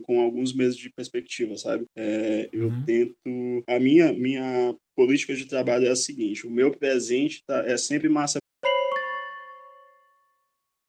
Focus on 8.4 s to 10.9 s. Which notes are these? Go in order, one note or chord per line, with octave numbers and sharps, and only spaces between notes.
C5 C#5 B5 C7 F7 F#7
C#6 A6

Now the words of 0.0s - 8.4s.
com alguns meses de perspectiva, sabe? É, eu uhum. tento. A minha, minha política de trabalho é a seguinte: o meu presente tá, é sempre massa